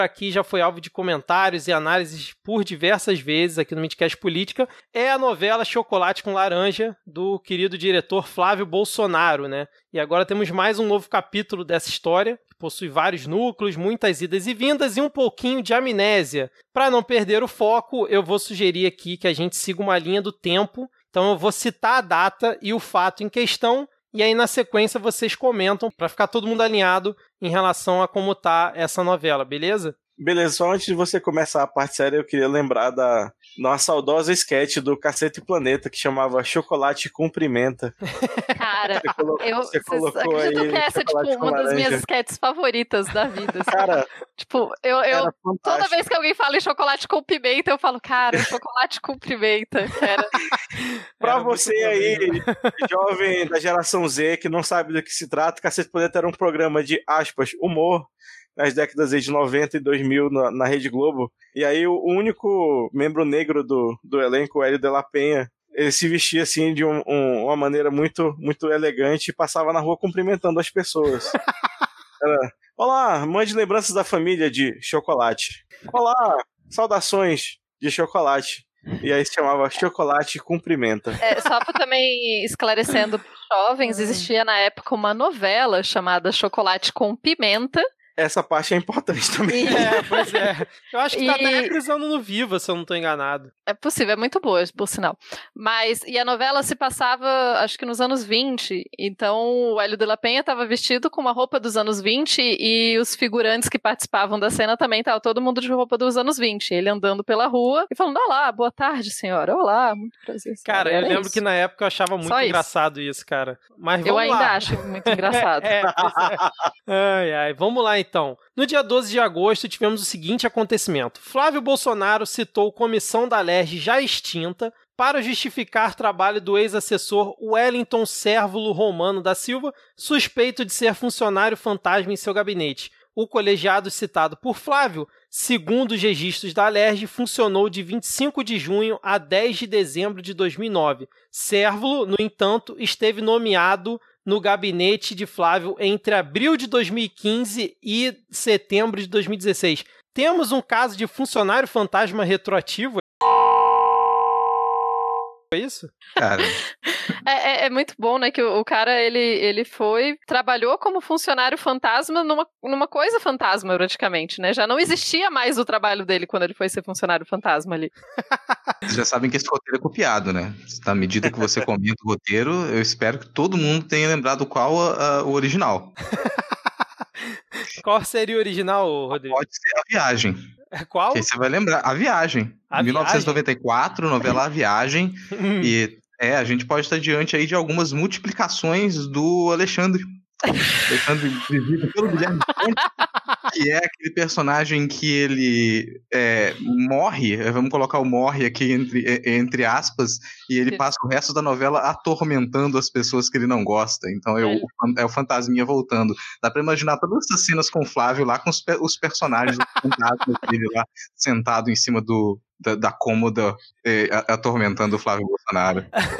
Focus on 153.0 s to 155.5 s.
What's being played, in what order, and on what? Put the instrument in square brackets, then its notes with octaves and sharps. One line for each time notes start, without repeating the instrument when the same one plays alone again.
[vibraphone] A#4 F#5 G5 A5 B5 C6